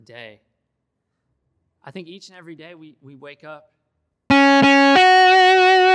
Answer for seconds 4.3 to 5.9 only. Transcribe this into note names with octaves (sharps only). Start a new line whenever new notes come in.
C#4
C#4
F#4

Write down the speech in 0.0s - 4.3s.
day. I think each and every day we, we wake up